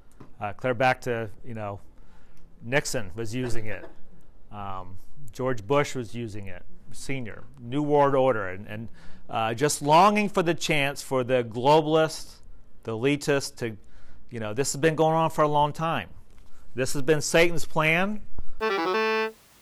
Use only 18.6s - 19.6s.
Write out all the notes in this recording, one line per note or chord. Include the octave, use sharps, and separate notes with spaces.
A3
G3
E3
F#3
A3